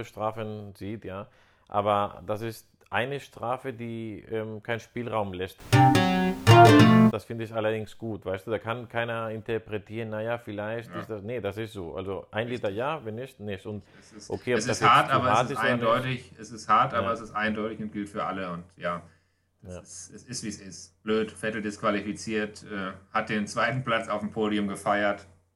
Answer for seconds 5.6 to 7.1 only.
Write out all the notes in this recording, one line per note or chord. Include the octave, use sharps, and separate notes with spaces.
C3 D4
F#3
A#2 D#3 F4
A3 D4 C5
B2 F3 A3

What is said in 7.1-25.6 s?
Das finde ich allerdings gut. Weißt du, da kann keiner interpretieren, naja, vielleicht ja. ist das. Nee, das ist so. Also ein Liter ja, wenn nicht, nicht. Und es ist, okay, es ist hart, aber es ist eindeutig. Es ist hart, aber es ist eindeutig und gilt für alle. Und ja, ja. Ist, es ist, wie es ist. Blöd, Vettel disqualifiziert, äh, hat den zweiten Platz auf dem Podium gefeiert,